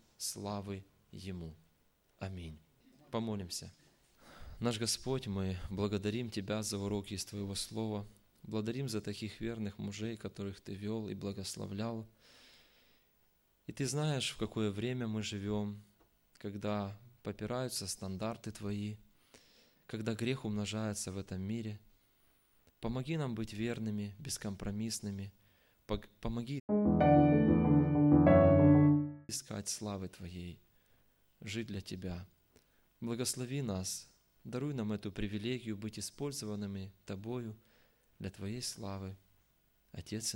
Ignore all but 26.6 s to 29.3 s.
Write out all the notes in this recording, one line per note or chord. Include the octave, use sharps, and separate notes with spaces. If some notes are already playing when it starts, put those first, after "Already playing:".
G#3
E2
D3 D5 F#5
E2
A3
E2
D3
D3
D3
E2
F#2 C#5 E5
D3
D3
D3